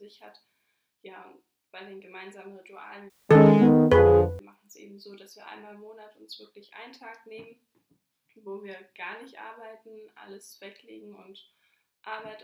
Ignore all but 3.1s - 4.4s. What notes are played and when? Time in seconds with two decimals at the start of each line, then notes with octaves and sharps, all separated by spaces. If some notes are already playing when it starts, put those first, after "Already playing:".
3.31 D#3 G#3 C#4 A4
3.61 D#3 B3
3.92 F2 D3 F3 G#4 B4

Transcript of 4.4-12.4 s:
wir machen es eben so, dass wir einmal im Monat uns wirklich einen Tag nehmen, wo wir gar nicht arbeiten, alles weglegen und Arbeit